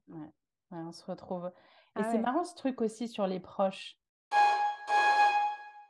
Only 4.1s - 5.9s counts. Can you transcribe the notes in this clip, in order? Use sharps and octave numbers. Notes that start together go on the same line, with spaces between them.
G#5
G#5